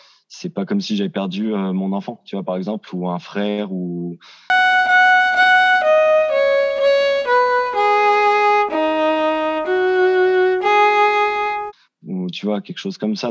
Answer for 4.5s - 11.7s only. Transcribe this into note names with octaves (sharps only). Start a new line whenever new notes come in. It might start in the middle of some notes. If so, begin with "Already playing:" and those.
Already playing: F#5
F#5
F#5
D#5
C#5
C#5
B4
G#4
D#4
F#4
G#4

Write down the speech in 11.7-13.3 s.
ou tu vois quelque chose comme ça.